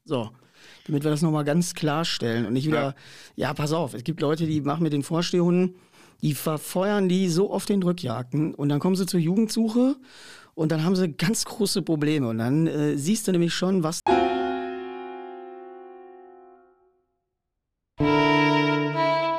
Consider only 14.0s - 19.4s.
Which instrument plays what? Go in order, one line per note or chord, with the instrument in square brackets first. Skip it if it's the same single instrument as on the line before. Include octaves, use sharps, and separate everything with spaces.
[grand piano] C4 F4 F#4 G#5
[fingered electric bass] D3 [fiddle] E4 A#4
[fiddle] E4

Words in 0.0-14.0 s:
So, damit wir das nochmal ganz klarstellen und nicht wieder, ja. ja, pass auf, es gibt Leute, die machen mit den Vorstehhunden, die verfeuern die so auf den Drückjagden und dann kommen sie zur Jugendsuche und dann haben sie ganz große Probleme und dann äh, siehst du nämlich schon, was